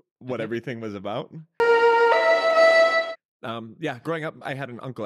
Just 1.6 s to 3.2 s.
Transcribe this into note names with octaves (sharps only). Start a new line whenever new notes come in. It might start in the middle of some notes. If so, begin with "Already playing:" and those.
Already playing: A#4
E5
E5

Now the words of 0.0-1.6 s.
what everything was about.